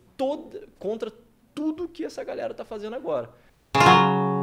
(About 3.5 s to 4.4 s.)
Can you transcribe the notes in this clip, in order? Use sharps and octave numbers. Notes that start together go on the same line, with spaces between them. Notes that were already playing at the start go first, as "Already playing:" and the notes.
C#3
F4
F#3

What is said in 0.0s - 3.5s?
toda contra tudo que essa galera está fazendo agora.